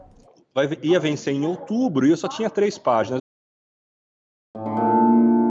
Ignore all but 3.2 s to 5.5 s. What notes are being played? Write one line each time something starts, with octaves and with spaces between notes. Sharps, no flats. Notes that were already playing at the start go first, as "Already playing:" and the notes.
A2
D3
A#2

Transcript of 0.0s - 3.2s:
vai, ia vencer em outubro e eu só tinha três páginas.